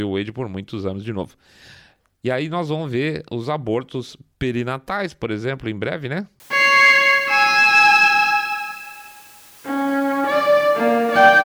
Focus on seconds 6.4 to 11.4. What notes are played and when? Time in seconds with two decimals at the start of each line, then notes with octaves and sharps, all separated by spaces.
6.52 C#5 C7
7.30 G#5 E6
9.65 C#4
10.27 D5
10.75 A#3
11.12 D5 G5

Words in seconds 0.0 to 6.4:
Wade por muitos anos de novo. E aí nós vamos ver os abortos perinatais, por exemplo, em breve, né?